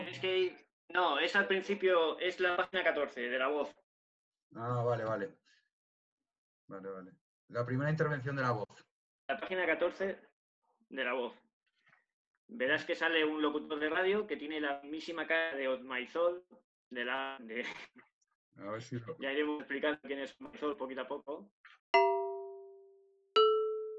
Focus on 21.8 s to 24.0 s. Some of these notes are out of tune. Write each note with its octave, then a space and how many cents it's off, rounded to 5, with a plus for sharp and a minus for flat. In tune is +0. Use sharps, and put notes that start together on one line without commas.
G4 +0 F5 -40 A#5 +35
A4 -25 E6 +15